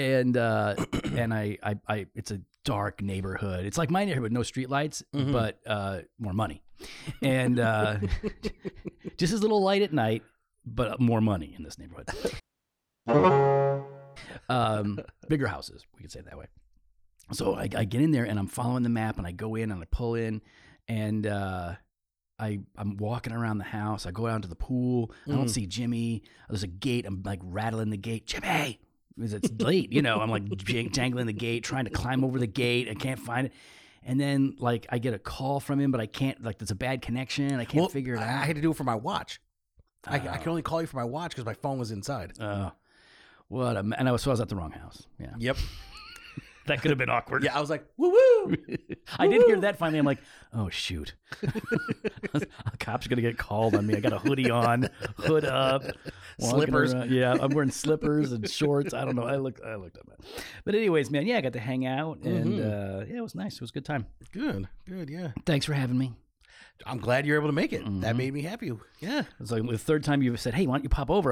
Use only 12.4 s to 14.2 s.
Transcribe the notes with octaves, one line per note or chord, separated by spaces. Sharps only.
A#2
D3
F#2
F#3
C#3